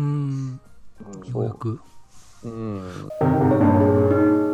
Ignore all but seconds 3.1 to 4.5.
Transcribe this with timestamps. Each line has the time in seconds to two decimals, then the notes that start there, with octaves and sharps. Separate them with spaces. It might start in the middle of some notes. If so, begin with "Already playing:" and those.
Already playing: D#5
3.21 C3 D#3 D#4
3.41 G#2 C3
3.51 C#5
3.60 G2 A#2
3.81 G#4
4.11 D#4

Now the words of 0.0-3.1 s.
うんようやく。うん。